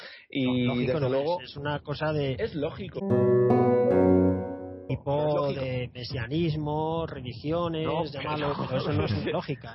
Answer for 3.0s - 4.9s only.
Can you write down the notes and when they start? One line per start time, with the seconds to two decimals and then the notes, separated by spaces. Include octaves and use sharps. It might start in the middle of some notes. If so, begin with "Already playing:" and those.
Already playing: G3
3.10 B2
3.50 B3
3.90 F#2